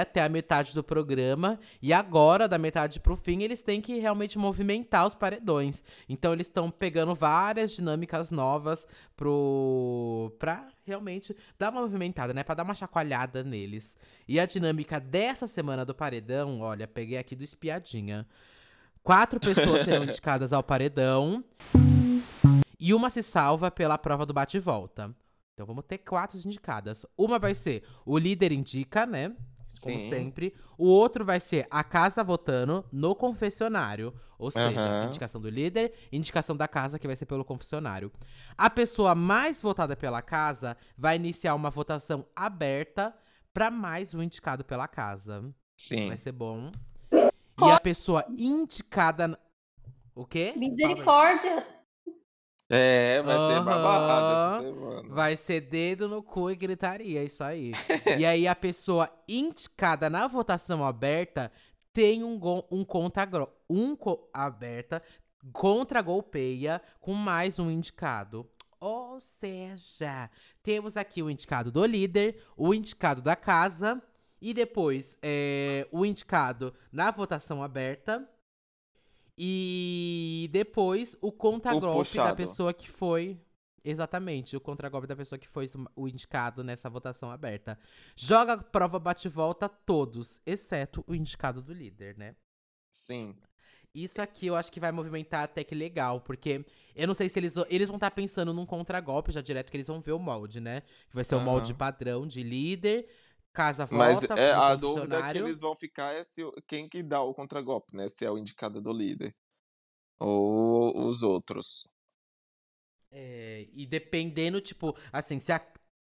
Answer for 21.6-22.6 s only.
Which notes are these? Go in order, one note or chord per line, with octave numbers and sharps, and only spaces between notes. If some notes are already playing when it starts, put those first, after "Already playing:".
F#2 C#3 B3
C#3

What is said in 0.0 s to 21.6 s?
Até a metade do programa. E agora, da metade pro fim, eles têm que realmente movimentar os paredões. Então, eles estão pegando várias dinâmicas novas pro. pra realmente dar uma movimentada, né? Pra dar uma chacoalhada neles. E a dinâmica dessa semana do paredão, olha, peguei aqui do espiadinha. Quatro pessoas serão indicadas ao paredão